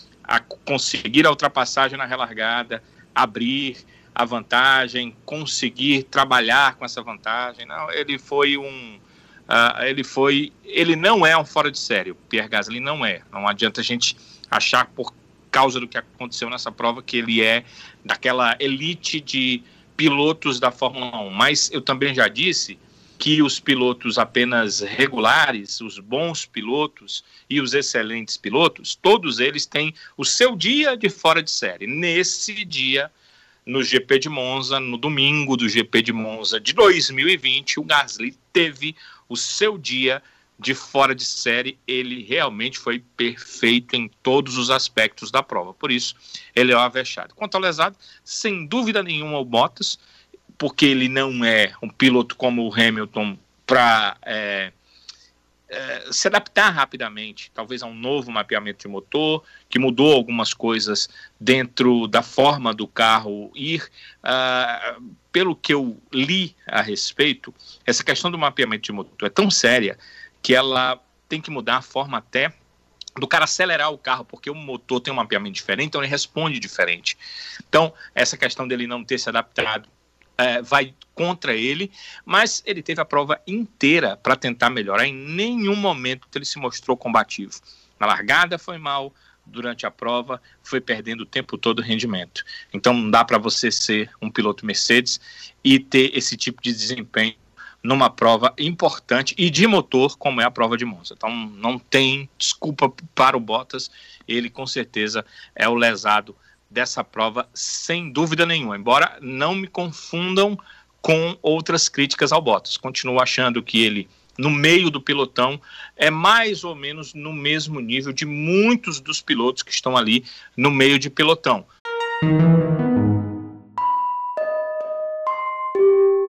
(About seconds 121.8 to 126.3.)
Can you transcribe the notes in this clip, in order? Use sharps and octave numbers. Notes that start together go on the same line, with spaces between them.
A#4
A#5
D#3
E3
D#3
B3
G#2
B5
D#5
D#5
C6
G4